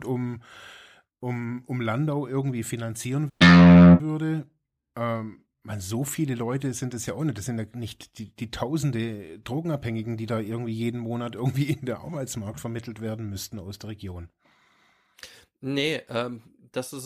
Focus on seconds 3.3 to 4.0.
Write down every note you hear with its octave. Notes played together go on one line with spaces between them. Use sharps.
F2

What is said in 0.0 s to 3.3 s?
um um um Landau irgendwie finanzieren